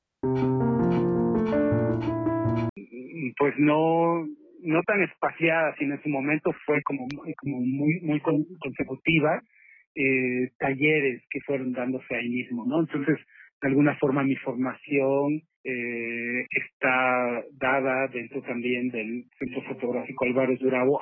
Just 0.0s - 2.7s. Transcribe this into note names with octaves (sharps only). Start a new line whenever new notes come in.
C3
C3
A#3
F3
F3
A#3
A3
D4
A#2
E4
E4
E4
A#2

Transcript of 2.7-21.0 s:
pues no no tan espaciada, sino en su momento fue como, como muy muy consecutiva, eh, talleres que fueron dándose ahí mismo, ¿no? Entonces, de alguna forma mi formación eh, está dada dentro también del Centro Fotográfico Álvarez Durabo